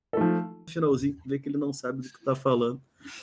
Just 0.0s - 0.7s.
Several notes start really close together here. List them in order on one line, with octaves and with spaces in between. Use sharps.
A4 A3 F3